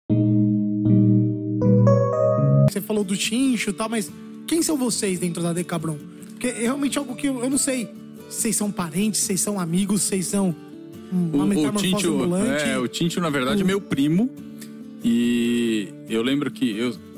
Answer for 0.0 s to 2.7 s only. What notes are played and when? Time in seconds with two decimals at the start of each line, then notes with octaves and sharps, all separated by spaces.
0.10 A#2 G#3 D#4
0.85 A#2 G3 D#4
1.62 A#2 G3 B4
1.87 C#5
2.13 D#5
2.38 C#3 G#3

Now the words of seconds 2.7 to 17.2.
Você falou do Tincho e tal, mas quem são vocês dentro da Decabron? Porque é realmente algo que eu, eu não sei. Vocês são parentes, vocês são amigos, vocês são O, uma o ambulante. é, o Tintio, na verdade, é meu primo. E eu lembro que eu,